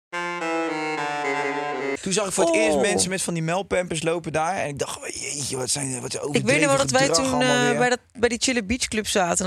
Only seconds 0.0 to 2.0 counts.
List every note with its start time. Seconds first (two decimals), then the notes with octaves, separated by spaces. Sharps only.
0.13 F3
0.41 E3
0.69 D#3
0.97 D3
1.24 C#3
1.33 D3
1.42 C#3
1.52 D3
1.72 C3
1.80 C#3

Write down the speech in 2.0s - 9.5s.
Toen zag ik voor het Oh. eerst mensen met van die melpampers lopen daar. En ik dacht, jeetje, wat zijn wat Ik weet nog wel dat wij toen eh, bij, dat, bij die Chille Beach Club zaten.